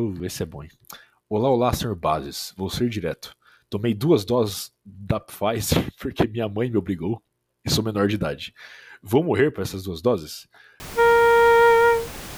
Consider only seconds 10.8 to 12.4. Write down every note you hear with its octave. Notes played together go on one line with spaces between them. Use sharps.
A#4